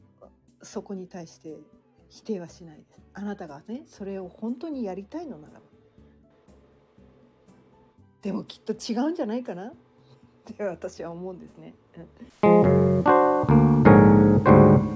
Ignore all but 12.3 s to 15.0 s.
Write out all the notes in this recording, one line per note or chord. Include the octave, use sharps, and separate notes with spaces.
F3 G#3
F#2 C#3
D4 F#4 C5
D2 A#3
A#1 G#2 D3 A#4 C#5 G#5
D2 G#2 C#3 G3 F#4 C5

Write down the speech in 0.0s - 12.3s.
そこに対して否定はしないです。あなたがねそれを本当にやりたいのならば。でもきっと違うんじゃないかなって私は思うんですね。